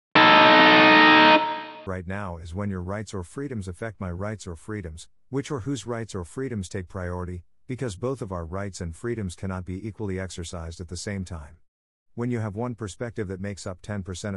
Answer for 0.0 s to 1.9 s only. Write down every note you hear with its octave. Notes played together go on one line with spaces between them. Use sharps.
D#4 A4